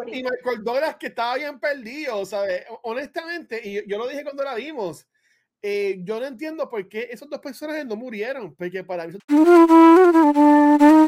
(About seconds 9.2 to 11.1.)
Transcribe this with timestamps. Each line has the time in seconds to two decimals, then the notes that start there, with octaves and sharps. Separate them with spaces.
9.30 D4
9.37 D#4
9.45 F4
9.56 E4
9.68 E4
9.96 F#4
10.05 F4
10.13 E4
10.23 D4
10.34 D4
10.79 D4
10.90 D#4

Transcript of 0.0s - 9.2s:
Y, y Michael Douglas que estaba bien perdido, ¿sabes? Honestamente, y yo lo dije cuando la vimos, eh, yo no entiendo por qué esos dos personajes no murieron, porque para mí esos